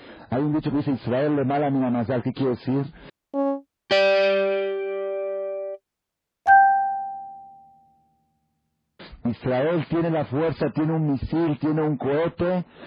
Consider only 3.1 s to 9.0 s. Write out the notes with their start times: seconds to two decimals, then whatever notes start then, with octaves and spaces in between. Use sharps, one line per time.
3.34 C#4
3.91 G4 D5
6.46 F5 G5 G6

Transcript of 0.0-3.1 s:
hay un dicho que dice Israel le mala minamazal. ¿Qué quiere decir?